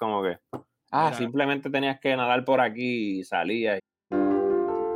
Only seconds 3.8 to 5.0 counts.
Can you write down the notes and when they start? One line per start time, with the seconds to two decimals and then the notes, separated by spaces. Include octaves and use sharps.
4.11 G2 F4
4.31 G4
4.50 F4
4.68 A4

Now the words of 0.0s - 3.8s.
como que... Ah, simplemente tenías que nadar por aquí y salías